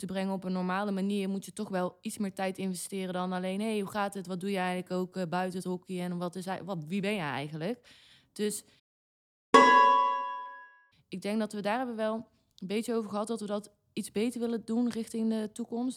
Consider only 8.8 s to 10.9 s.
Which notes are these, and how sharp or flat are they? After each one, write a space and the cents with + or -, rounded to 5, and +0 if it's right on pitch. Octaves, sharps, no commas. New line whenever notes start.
C#5 +0 B5 +15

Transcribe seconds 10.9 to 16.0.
ik denk dat we daar hebben wel een beetje over gehad dat we dat iets beter willen doen richting de toekomst.